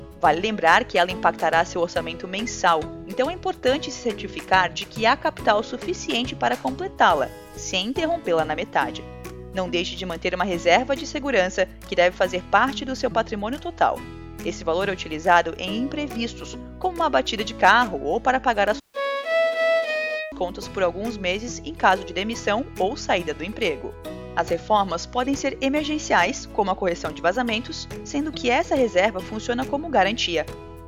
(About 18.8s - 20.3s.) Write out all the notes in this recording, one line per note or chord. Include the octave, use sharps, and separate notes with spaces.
C#5
E5
E5
D#5